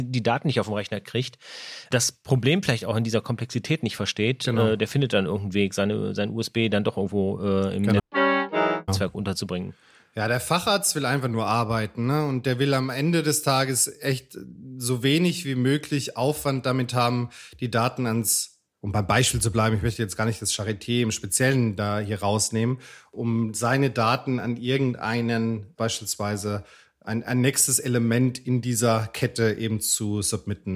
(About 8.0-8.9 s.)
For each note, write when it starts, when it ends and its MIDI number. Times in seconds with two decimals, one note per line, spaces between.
8.14 8.41 55
8.14 8.41 61
8.52 8.74 52
8.52 8.74 54
8.52 8.74 56
8.52 8.74 63
8.52 8.74 70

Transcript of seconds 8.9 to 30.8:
Netzwerk unterzubringen. Ja, der Facharzt will einfach nur arbeiten, ne? Und der will am Ende des Tages echt so wenig wie möglich Aufwand damit haben, die Daten ans um beim Beispiel zu bleiben, ich möchte jetzt gar nicht das Charité im Speziellen da hier rausnehmen, um seine Daten an irgendeinen beispielsweise ein, ein nächstes Element in dieser Kette eben zu submitten.